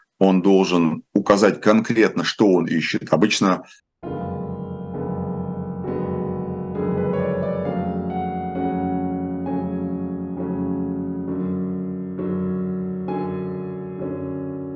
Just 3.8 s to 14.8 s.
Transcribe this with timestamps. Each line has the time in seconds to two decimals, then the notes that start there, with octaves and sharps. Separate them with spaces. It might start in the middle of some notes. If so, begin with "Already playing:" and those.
4.03 F#1 F2 D3 G#3 B3 F4
4.94 F#1 F2 D3 G#3 B3
5.84 F#1 F2 D3 G#3 B3 F#4
6.75 F#1 F2 D3 G#3 B3 G#4
6.97 B4
7.13 C#5
7.19 D5
7.43 D5
7.65 F2 C#3 F#3 A3 C#4 F5
8.10 F#5
8.55 F2 C#3 F#3 A3 C#4 F#5
9.46 F2 C#3 F#3 A3 C#4 G#5
10.37 F2 C#3 F#3 A3 C#4
11.27 F#2 D3 F#3 C#4
12.18 F#2 D3 F#3 C#4
13.08 F#2 D3 F#3 C#4 G#5
13.98 F#2 D3 F#3 C#4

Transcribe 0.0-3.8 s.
он должен указать конкретно, что он ищет. Обычно